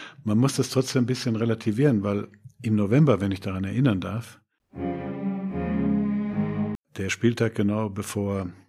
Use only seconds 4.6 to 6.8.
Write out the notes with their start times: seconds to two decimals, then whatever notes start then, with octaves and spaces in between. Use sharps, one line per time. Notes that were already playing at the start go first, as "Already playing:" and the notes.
4.74 F2 C#3 F3 G3
5.51 D#2 C#3 F3 G#3
6.28 G#1 G#2 D#3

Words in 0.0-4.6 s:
man muss das trotzdem ein bisschen relativieren, weil im November, wenn ich daran erinnern darf,